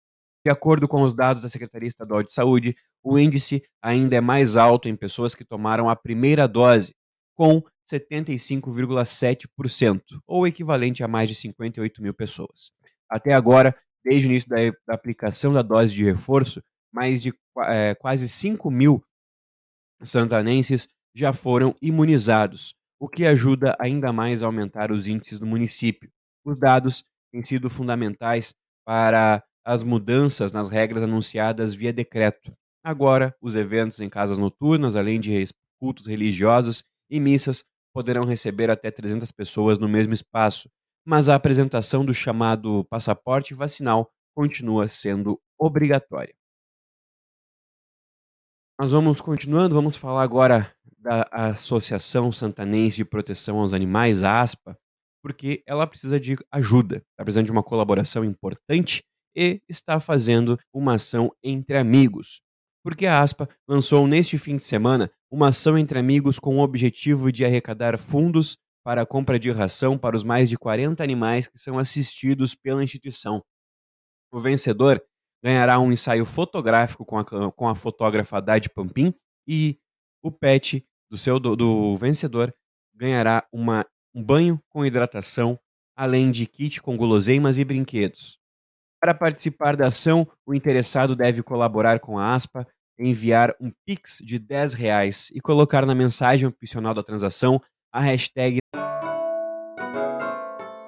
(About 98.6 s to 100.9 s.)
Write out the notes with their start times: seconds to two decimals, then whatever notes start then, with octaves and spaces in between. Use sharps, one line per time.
98.74 D3 A3
99.02 E4 F#5
99.77 B3 F#4 F#5
99.94 C#3 E4 G#4 F5
100.19 A3 C5 E5 F5
100.59 A4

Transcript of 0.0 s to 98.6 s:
De acordo com os dados da Secretaria Estadual de Saúde, o índice ainda é mais alto em pessoas que tomaram a primeira dose, com 75,7%, ou equivalente a mais de 58 mil pessoas. Até agora, desde o início da, da aplicação da dose de reforço, mais de é, quase 5 mil santanenses já foram imunizados, o que ajuda ainda mais a aumentar os índices do município. Os dados têm sido fundamentais para as mudanças nas regras anunciadas via decreto. Agora, os eventos em casas noturnas, além de cultos religiosos e missas, poderão receber até 300 pessoas no mesmo espaço, mas a apresentação do chamado passaporte vacinal continua sendo obrigatória. Nós vamos continuando, vamos falar agora da Associação Santanense de Proteção aos Animais, ASPA, porque ela precisa de ajuda, está precisando de uma colaboração importante e está fazendo uma ação entre amigos. Porque a ASPA lançou neste fim de semana uma ação entre amigos com o objetivo de arrecadar fundos para a compra de ração para os mais de 40 animais que são assistidos pela instituição. O vencedor ganhará um ensaio fotográfico com a, com a fotógrafa Haddad Pampim e o pet do seu do, do vencedor ganhará uma um banho com hidratação, além de kit com guloseimas e brinquedos. Para participar da ação, o interessado deve colaborar com a ASPA, enviar um Pix de 10 reais e colocar na mensagem opcional da transação a hashtag